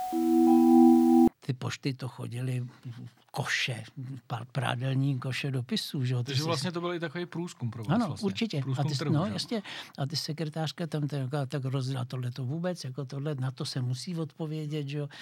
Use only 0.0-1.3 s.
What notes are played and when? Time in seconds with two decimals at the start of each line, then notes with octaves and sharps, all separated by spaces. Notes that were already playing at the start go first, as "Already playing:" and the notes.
Already playing: F#5
0.12 B3 E4
0.47 B3 E4 G5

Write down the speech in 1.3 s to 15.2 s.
ty pošty to chodily koše, prádelní koše dopisů. Že? Takže vlastně to byl i takový průzkum pro vás Ano, vlastně. určitě. Průzkum a ty, trhu, no, jasně, a ty sekretářka tam tak, tak rozdělá tohle to vůbec, jako tohle, na to se musí odpovědět, že jo.